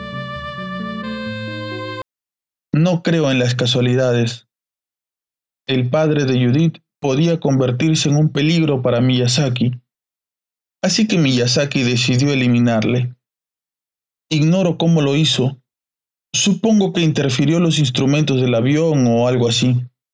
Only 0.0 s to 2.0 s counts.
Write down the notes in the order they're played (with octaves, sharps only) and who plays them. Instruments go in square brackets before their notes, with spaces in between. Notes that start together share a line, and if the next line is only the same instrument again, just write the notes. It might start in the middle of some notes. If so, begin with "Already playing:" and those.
Already playing: [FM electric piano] D2 C3 F#3 A3 [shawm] D5
[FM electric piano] C3
D2
F#3
A3
[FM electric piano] A3 [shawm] C5
[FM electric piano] A2
D#4
F#4